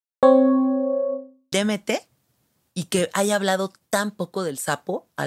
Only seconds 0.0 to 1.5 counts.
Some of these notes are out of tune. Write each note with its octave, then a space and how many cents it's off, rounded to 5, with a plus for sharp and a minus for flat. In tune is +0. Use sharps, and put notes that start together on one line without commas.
C4 +0 C#5 +0